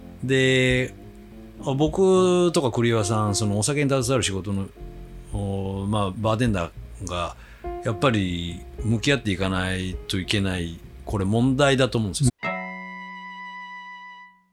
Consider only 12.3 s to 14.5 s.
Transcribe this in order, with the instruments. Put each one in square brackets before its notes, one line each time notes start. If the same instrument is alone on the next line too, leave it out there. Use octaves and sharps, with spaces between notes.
[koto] F#3 E5 A#5 [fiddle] B5 [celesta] C7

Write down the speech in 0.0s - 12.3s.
で、僕とか栗岩さん、そのお酒に携わる仕事の、おまあ、バーテンダーが、やっぱり向き合っていかないといけない、これ問題だと思うんですよ。